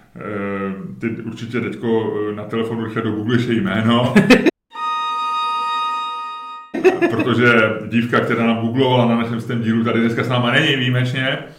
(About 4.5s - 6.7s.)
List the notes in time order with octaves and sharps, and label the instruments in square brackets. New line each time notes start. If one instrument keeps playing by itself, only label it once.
[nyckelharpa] A#5 D#6